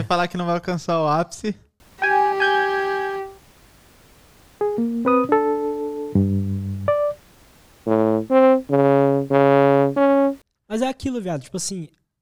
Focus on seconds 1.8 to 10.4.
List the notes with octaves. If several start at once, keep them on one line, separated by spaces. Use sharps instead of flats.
G4 G5 G#5
G#5 G6 G#6
G#4
A#3
C4 B4 D#6
D4 A4
G2
D5
A2
C4
C#3
C#3
C#4